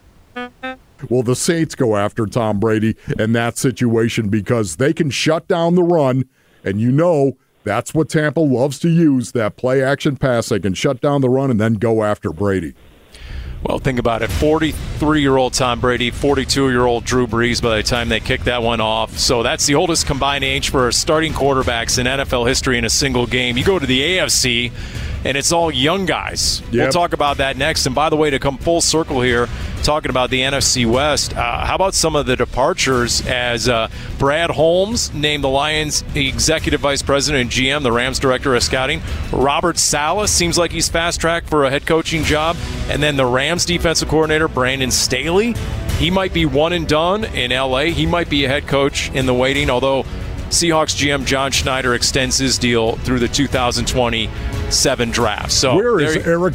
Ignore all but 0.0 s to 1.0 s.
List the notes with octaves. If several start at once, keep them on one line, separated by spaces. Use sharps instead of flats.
B3
C4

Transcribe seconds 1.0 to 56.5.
Will the Saints go after Tom Brady in that situation because they can shut down the run, and you know that's what Tampa loves to use that play action pass. They can shut down the run and then go after Brady. Well, think about it 43 year old Tom Brady, 42 year old Drew Brees by the time they kick that one off. So that's the oldest combined age for starting quarterbacks in NFL history in a single game. You go to the AFC, and it's all young guys. Yep. We'll talk about that next. And by the way, to come full circle here, talking about the NFC West, uh, how about some of the departures as uh, Brad Holmes named the Lions executive vice president and GM, the Rams director of scouting. Robert Saleh seems like he's fast tracked for a head coaching job. And then the Rams defensive coordinator, Brandon Staley. He might be one and done in LA. He might be a head coach in the waiting, although Seahawks GM John Schneider extends his deal through the 2027 draft. So where is Eric